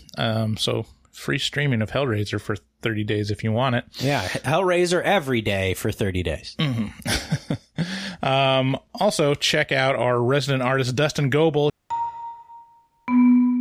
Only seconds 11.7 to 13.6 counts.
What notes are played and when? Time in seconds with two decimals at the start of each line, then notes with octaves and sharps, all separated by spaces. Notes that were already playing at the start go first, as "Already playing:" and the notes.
11.90 A#5
13.08 B3